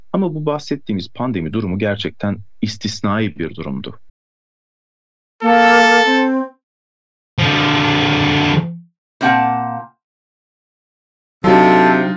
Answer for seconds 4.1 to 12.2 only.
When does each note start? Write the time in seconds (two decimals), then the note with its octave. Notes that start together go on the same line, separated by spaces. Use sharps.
5.42 A#3 A4
6.05 C4
7.39 D3 F3
9.21 A#2 A#3 C4 F#5 A5
11.44 C3 F#3 D4 D#4 F4 A4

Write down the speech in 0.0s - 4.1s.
Ama bu bahsettiğimiz pandemi durumu gerçekten istisnai bir durumdu.